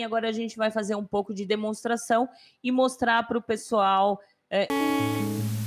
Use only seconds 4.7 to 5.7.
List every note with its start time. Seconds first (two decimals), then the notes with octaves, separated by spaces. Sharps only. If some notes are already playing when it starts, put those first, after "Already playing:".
Already playing: C#4 A4
4.80 D#4
4.99 A2
5.20 G#3
5.38 A2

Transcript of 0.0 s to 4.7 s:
E agora a gente vai fazer um pouco de demonstração e mostrar para o pessoal uh,